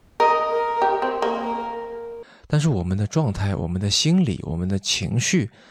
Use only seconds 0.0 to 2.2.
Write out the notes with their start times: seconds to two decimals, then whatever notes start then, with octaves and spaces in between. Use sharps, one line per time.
0.20 A#4 D#5
0.51 A#4
0.82 G4
1.02 C4
1.22 A#3
1.43 A#4